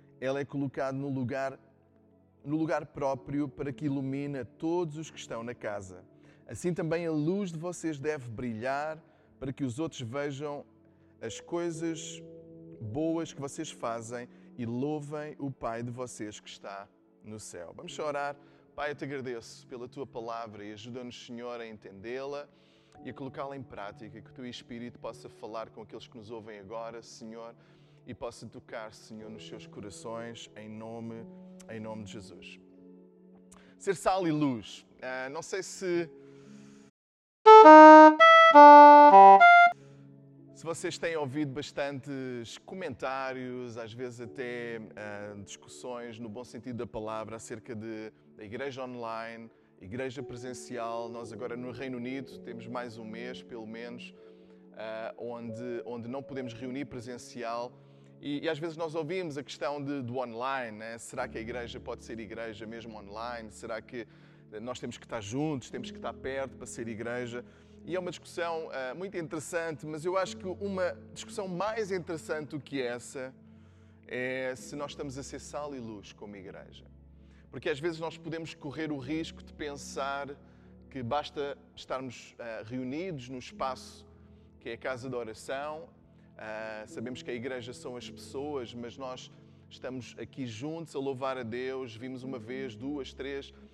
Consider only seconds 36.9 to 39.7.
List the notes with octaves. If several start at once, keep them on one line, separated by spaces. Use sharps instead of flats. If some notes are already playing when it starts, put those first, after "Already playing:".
A4
D#4
E5
D4
G3
F5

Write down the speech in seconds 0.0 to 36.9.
ela é colocada no lugar, no lugar próprio para que ilumine todos os que estão na casa. Assim também a luz de vocês deve brilhar para que os outros vejam as coisas boas que vocês fazem e louvem o Pai de vocês que está no céu. Vamos orar. Pai, eu te agradeço pela tua palavra e ajuda-nos, Senhor, a entendê-la e a colocá-la em prática, que o teu Espírito possa falar com aqueles que nos ouvem agora, Senhor, e possa tocar, Senhor, nos seus corações, em nome, em nome de Jesus. Ser sal e luz. Uh, não sei se,